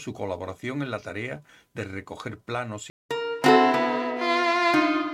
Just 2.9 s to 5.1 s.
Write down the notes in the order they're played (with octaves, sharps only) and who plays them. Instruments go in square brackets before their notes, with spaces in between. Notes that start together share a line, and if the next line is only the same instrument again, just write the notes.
[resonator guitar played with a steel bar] A#4
[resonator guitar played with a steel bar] C4 F#4 A4 [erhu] E4
[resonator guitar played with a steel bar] B3
[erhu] F4
[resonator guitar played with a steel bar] D#4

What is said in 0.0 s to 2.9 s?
su colaboración en la tarea de recoger planos